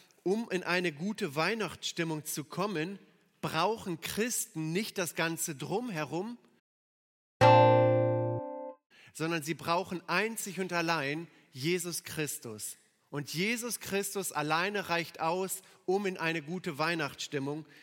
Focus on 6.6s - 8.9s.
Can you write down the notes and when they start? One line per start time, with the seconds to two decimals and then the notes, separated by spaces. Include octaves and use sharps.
7.41 A#2 C4 D4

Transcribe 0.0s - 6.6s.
um in eine gute Weihnachtsstimmung zu kommen, brauchen Christen nicht das Ganze drumherum,